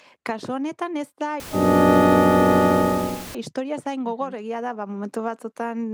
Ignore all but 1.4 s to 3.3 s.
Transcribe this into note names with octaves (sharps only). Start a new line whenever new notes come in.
A#1 F#2 B3 D4 D#5 G#5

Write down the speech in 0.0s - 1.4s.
Kasu honetan ez da